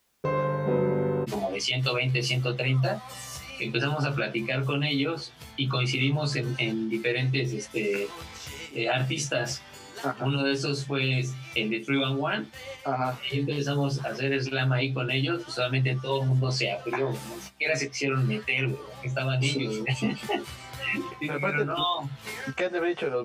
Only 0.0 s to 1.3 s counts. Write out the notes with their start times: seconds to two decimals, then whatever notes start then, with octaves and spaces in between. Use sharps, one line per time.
0.24 G1 C5
0.66 G2 F#3 B3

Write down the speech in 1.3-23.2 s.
como de 120, 130. que Empezamos a platicar con ellos y coincidimos en, en diferentes este, eh, artistas. Ajá. Uno de esos fue el de 311 Ajá. y empezamos a hacer slam ahí con ellos, pues solamente todo el mundo se abrió, ni siquiera se quisieron meter, güey, estaban ellos. Y Pero aparte- no, ¿Qué han de haber dicho los